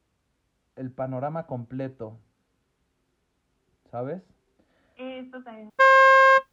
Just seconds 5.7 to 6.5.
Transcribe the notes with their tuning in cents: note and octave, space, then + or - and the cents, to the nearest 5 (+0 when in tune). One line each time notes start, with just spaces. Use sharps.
C5 +35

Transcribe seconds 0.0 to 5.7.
el panorama completo. ¿Sabes? Esto también